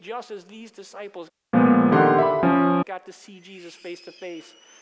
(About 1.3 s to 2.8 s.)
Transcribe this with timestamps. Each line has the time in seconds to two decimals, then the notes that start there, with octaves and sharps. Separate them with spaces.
1.53 A#2 F3 G#3 B3
1.92 D3 D#3 G4 F#5 C6
2.18 E5 B5
2.43 F3 C#4